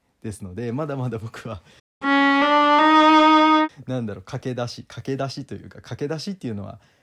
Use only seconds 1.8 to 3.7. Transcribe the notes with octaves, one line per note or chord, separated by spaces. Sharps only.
C#4
D4
D#4